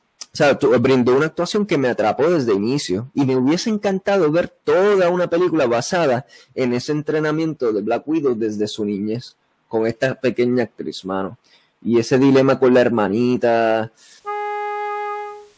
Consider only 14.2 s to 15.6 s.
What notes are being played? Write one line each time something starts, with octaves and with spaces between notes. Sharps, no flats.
G#4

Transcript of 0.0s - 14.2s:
O sea, brindó una actuación que me atrapó desde inicio y me hubiese encantado ver toda una película basada en ese entrenamiento de Black Widow desde su niñez con esta pequeña actriz, mano. Y ese dilema con la hermanita,